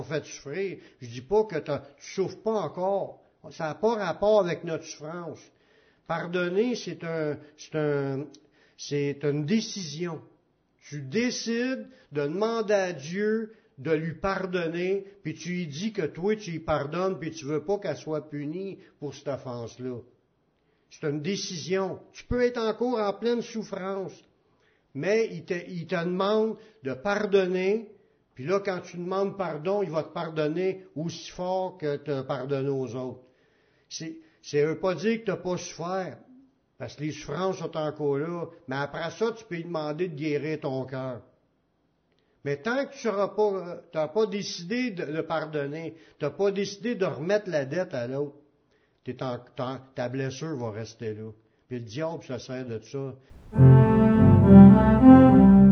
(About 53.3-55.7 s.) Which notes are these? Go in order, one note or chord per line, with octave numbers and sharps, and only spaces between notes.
F1 F2 C3 A3
C2 C3
G1 F2 C3
F1 F2 C3 G3
C2 C3 A3
F1 F2 C3 C4
C2 C3 G3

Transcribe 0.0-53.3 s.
fait souffrir, je dis pas que tu souffres pas encore. Ça n'a pas rapport avec notre souffrance. Pardonner, c'est un, un, une décision. Tu décides de demander à Dieu de lui pardonner, puis tu lui dis que toi tu lui pardonnes, puis tu veux pas qu'elle soit punie pour cette offense-là. C'est une décision. Tu peux être encore en pleine souffrance, mais il te, il te demande de pardonner, puis là, quand tu demandes pardon, il va te pardonner aussi fort que te pardonner aux autres. C'est, ça veut pas dire que tu n'as pas souffert, parce que les souffrances sont encore là, mais après ça, tu peux demander de guérir ton cœur. Mais tant que tu n'auras pas, t'as pas décidé de, de pardonner, tu n'as pas décidé de remettre la dette à l'autre, ta blessure va rester là. Puis le diable se sert de ça,